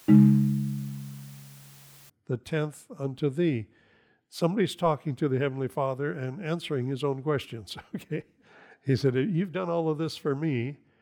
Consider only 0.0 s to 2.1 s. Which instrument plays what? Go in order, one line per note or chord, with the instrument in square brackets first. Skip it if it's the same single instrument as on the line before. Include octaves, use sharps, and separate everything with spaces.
[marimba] C#3 G#3 D#4